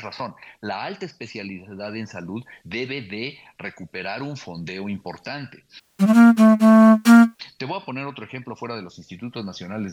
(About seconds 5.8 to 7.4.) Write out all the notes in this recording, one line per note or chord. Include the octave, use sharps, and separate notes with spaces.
G3
A3
A#3
A3
A3
A#3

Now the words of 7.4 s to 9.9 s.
Te voy a poner otro ejemplo fuera de los institutos nacionales